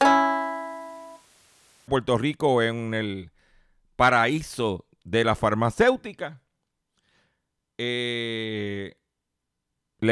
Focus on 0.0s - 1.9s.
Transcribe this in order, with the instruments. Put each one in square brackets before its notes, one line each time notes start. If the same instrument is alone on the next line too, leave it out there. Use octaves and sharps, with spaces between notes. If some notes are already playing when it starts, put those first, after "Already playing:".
[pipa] C#4 E4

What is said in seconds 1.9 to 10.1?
Puerto Rico en el paraíso de la farmacéutica. Eh, la